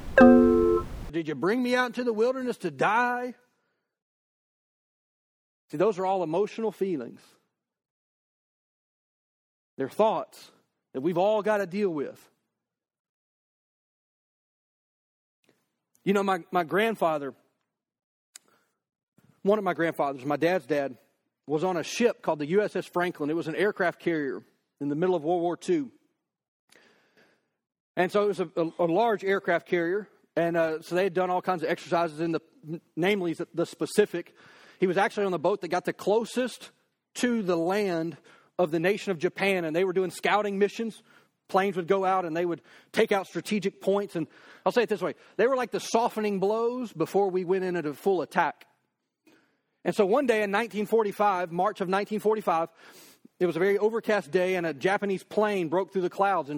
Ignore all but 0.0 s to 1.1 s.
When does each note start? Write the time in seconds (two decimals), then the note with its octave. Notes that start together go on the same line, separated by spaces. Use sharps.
0.18 B3 F4 A4 C5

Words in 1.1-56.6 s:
Did you bring me out into the wilderness to die? See, those are all emotional feelings. They're thoughts that we've all got to deal with. You know, my, my grandfather, one of my grandfathers, my dad's dad, was on a ship called the USS Franklin. It was an aircraft carrier in the middle of World War II. And so it was a, a, a large aircraft carrier. And uh, so they had done all kinds of exercises in the, namely the, the specific. He was actually on the boat that got the closest to the land of the nation of Japan, and they were doing scouting missions. Planes would go out and they would take out strategic points. And I'll say it this way they were like the softening blows before we went into full attack. And so one day in 1945, March of 1945, it was a very overcast day, and a Japanese plane broke through the clouds and